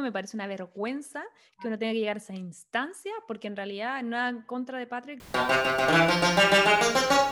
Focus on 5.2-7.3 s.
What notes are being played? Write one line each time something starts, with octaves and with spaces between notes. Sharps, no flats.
B2
C3
C3
C3
D#3
E3
F3
F3
G3
G3
G#3
A#3
C4
C#4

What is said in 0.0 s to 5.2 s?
Me parece una vergüenza que uno tenga que llegar a esa instancia, porque en realidad, en contra de Patrick